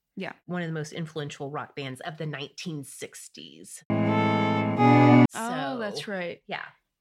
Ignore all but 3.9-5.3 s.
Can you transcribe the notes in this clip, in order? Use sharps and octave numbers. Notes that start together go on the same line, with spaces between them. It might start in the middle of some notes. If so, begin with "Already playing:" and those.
Already playing: A2 E3 G#3 C4
A4
B2 B3 D4 G#4